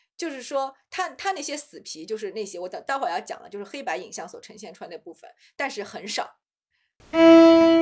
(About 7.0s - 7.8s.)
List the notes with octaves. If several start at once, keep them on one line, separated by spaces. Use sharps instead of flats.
E4